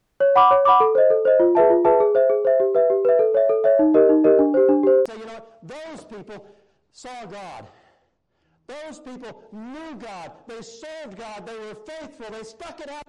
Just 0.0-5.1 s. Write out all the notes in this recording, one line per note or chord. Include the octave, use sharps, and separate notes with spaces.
C#5
F#5 B5 D6
C#5
F#5 B5 D6
A4
C5 D#5
A4
C5 D#5
F4
G#4 B4 E5 A5
F4
G#4 B4 E5 A5
G#4
C5 E5
G#4
C5 E5
G4
B4 E5
G4
B4 E5
A4
C#5 E5
A4
C#5 E5
D#4
G4 A#4 D#5
D#4
G4 A#4 D#5
D4
G4 C5
D4
G4 C5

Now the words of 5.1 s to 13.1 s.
say, you know, those people saw God? Those people knew God. They served God. They were faithful. They stuck it out